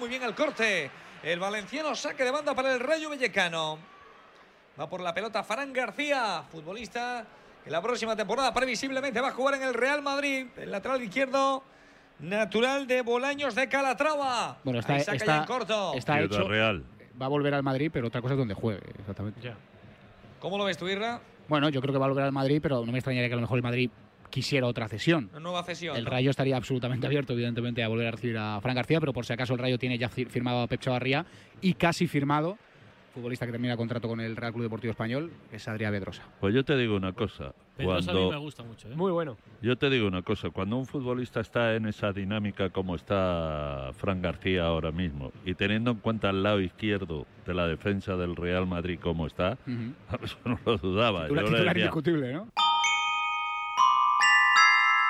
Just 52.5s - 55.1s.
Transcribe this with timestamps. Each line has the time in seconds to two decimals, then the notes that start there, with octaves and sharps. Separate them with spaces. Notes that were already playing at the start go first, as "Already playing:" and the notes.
52.57 G#5 A#5 D#6 G7
52.84 C#7 D#7
53.78 B5 C6 D6
54.20 G#5 A6 B6 F7
54.56 E6 G#6 C7